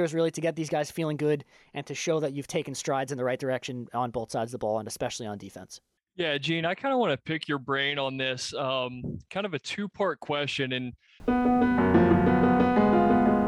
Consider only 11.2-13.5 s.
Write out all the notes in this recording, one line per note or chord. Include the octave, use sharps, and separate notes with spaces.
B3
B3
B3
F#2
F3
F3
B3
B3
B3
G#3
F4
B3
G#3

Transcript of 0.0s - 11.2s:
is really to get these guys feeling good and to show that you've taken strides in the right direction on both sides of the ball and especially on defense. Yeah, Gene, I kind of want to pick your brain on this. Um, kind of a two part question, and